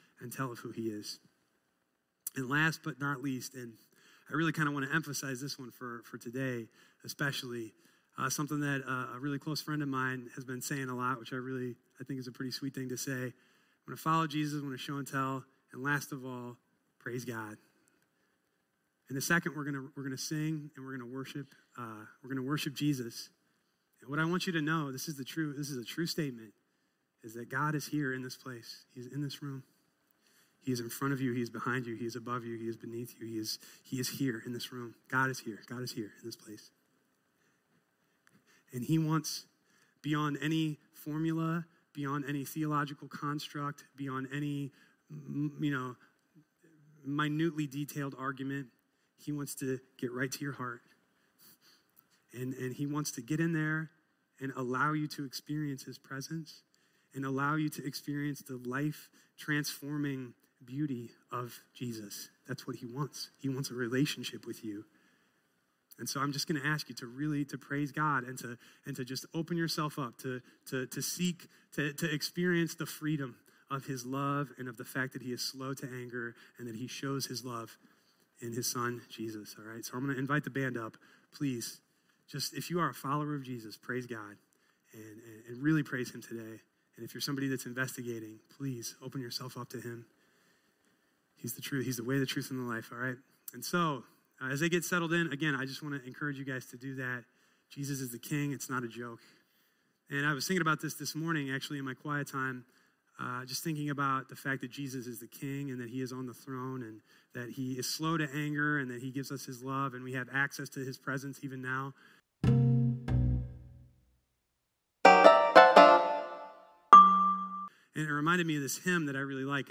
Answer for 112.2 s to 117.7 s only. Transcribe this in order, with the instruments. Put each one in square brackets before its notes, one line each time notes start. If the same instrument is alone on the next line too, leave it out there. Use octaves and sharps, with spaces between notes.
[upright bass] C3 A#3
E1 B1
[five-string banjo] D#3 F#3 G4
D5 E5 A#5
C5 E5 F#5 A5
F3 D4 F4 E5
[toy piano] D6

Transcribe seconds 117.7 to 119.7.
And it reminded me of this hymn that I really like.